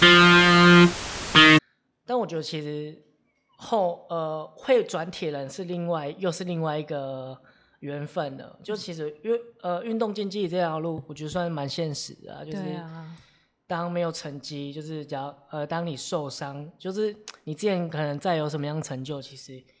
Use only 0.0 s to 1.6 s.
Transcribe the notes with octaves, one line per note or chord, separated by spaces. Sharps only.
F3
D#3